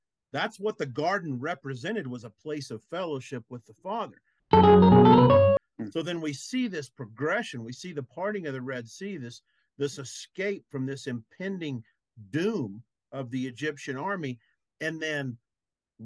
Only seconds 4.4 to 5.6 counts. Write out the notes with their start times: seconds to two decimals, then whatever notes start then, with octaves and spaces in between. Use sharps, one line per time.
4.53 F#2 A4
4.63 G#4
4.72 F#3
4.82 A#4
4.91 B2 G#4
5.05 A4
5.11 C2 A#4
5.18 B4
5.30 G2 C#5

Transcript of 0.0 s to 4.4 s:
That's what the garden represented was a place of fellowship with the father.